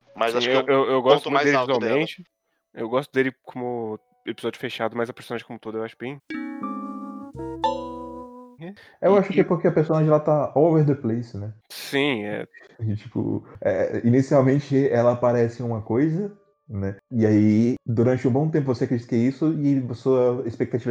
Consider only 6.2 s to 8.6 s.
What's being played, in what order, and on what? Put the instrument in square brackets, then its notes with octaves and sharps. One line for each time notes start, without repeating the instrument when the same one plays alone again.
[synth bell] B3 D#4 [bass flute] C#4
[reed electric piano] G#3 C4 D6
[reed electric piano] C2 E4 [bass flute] A#4
[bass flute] B3 [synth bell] C5 C#5 B5 [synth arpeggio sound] A5